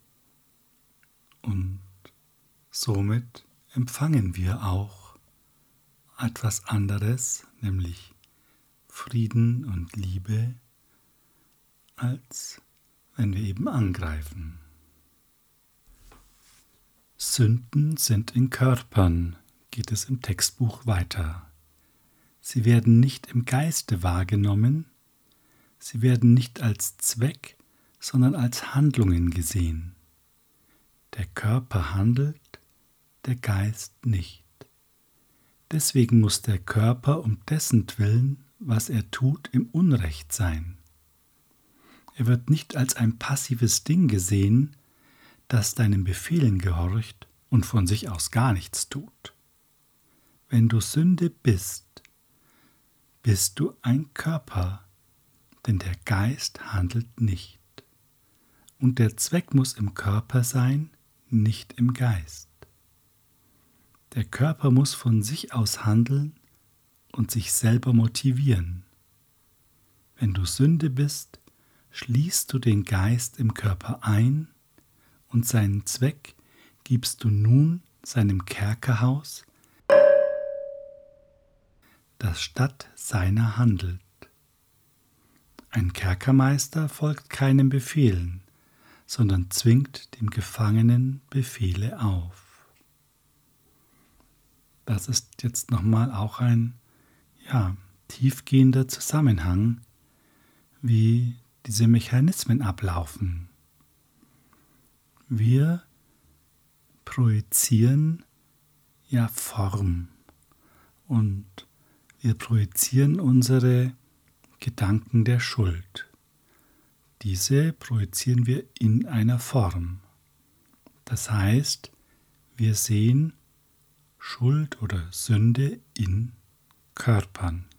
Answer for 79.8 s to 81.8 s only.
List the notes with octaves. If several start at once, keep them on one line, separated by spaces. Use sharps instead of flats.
C#5 D5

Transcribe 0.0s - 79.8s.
und somit empfangen wir auch etwas anderes, nämlich Frieden und Liebe als wenn wir eben angreifen. Sünden sind in Körpern, geht es im Textbuch weiter. Sie werden nicht im Geiste wahrgenommen, sie werden nicht als Zweck, sondern als Handlungen gesehen. Der Körper handelt, der Geist nicht. Deswegen muss der Körper um dessen Willen, was er tut, im Unrecht sein. Er wird nicht als ein passives Ding gesehen, das deinen Befehlen gehorcht und von sich aus gar nichts tut. Wenn du Sünde bist, bist du ein Körper, denn der Geist handelt nicht. Und der Zweck muss im Körper sein, nicht im Geist. Der Körper muss von sich aus handeln und sich selber motivieren. Wenn du Sünde bist, schließt du den Geist im Körper ein und seinen Zweck gibst du nun seinem Kerkerhaus,